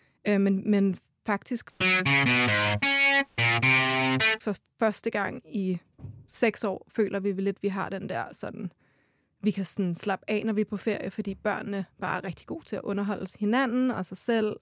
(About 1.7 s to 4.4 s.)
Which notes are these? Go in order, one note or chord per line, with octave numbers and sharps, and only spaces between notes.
F#3
C#3
B2
G#2
C#4
A#2
C3
A3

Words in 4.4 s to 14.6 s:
for første gang i seks år føler vi lidt, at vi har den der sådan, vi kan sådan slappe af, når vi er på ferie, fordi børnene bare er rigtig gode til at underholde hinanden og sig selv,